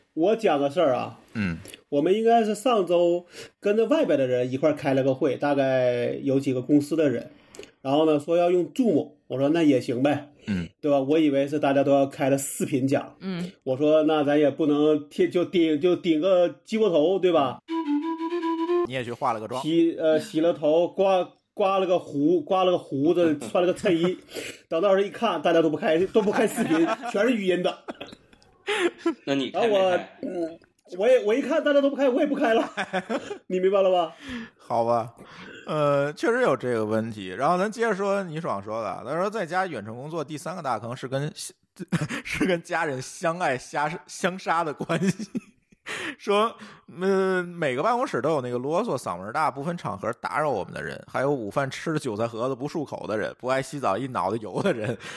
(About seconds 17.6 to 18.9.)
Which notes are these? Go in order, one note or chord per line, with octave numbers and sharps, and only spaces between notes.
E4
D4
E4
E4
F4
E4
E4
F4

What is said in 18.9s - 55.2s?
你也去化了个妆，洗呃洗了头，刮刮了个胡，刮了个胡子，穿了个衬衣，等 到时候一看，大家都不开都不开视频， 全是语音的。那你然后我我也我一看大家都不开，我也不开了，你明白了吧？好吧，呃，确实有这个问题。然后咱接着说倪爽说的，他说在家远程工作第三个大坑是跟是跟家人相爱相相杀的关系。说，嗯、每个办公室都有那个啰嗦、嗓门大、不分场合打扰我们的人，还有午饭吃的韭菜盒子不漱口的人，不爱洗澡一脑袋油的人。